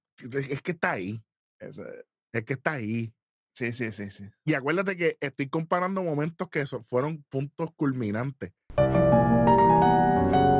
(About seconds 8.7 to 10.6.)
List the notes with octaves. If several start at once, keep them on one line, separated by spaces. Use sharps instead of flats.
C2 D5
F3 D5
A#2 G#5
A#3
G3 A#5
A#5
E3
G#5
B3 F#5
G3
F#2
C#3 F#5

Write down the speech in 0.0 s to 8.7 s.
es que está ahí. Es que está ahí. Sí, sí, sí, sí. Y acuérdate que estoy comparando momentos que fueron puntos culminantes.